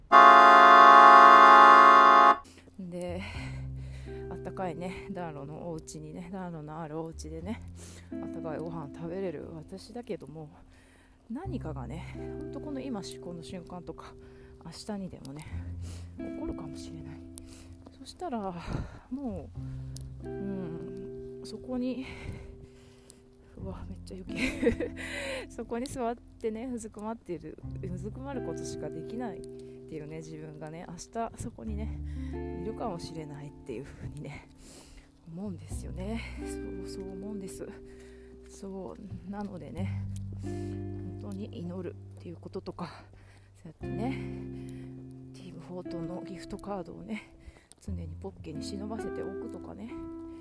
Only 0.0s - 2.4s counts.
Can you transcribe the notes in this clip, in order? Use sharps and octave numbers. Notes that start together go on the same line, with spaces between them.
A3 C#4 F4 F#4 G#4 F5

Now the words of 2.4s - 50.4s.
であったかいね暖炉のお家にね暖炉のあるお家でねあったかいご飯食べれる私だけども何かがねほんとこの今この瞬間とか明日にでもね起こるかもしれない。そしたらもううんそこにうわめっちゃ雪そこに座ってねうずくまっているうずくまることしかできないっていうね自分がね明日そこにねいるかもしれないっていう風にね思うんですよね。そうそう思うんです。そうなのでね本当に祈るっていうこととかそうやってねティーム・フォートのギフトカードをね常にポッケに忍ばせておくとかね。